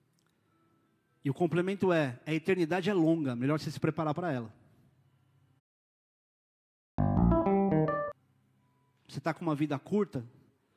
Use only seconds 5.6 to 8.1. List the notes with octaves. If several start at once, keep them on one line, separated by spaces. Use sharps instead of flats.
G1
A#1
E4
G3
D#3
D5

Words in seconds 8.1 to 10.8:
Você está com uma vida curta,